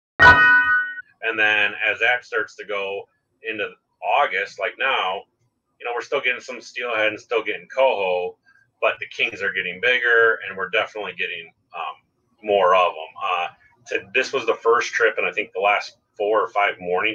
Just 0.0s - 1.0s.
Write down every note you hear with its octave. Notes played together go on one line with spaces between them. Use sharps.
B5 D#6 F#6 A#6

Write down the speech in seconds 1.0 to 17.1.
And then as that starts to go into August, like now, you know, we're still getting some steelhead and still getting coho, but the kings are getting bigger and we're definitely getting um, more of them. Uh, to, this was the first trip, and I think the last four or five morning